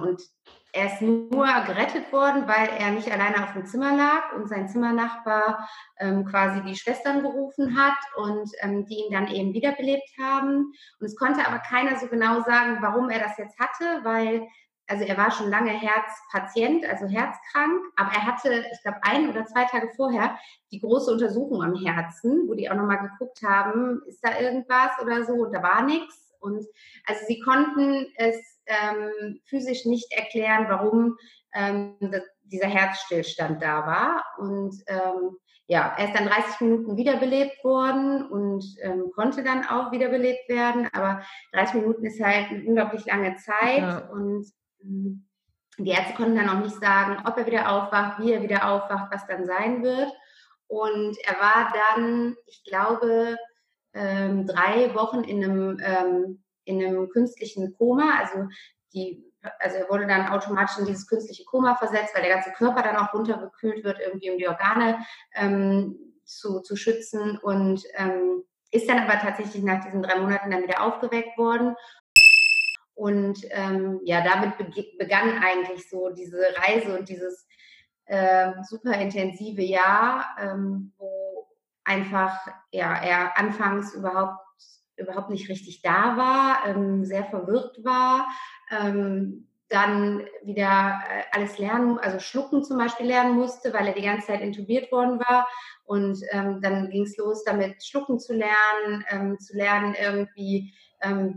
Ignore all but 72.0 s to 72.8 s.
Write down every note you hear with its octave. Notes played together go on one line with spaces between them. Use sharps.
E7